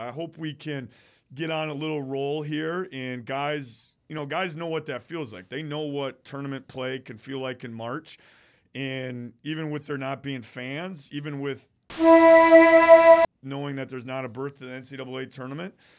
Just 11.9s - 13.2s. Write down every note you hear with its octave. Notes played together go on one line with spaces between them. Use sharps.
E4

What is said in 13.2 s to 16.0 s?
knowing that there's not a berth to the NCAA tournament,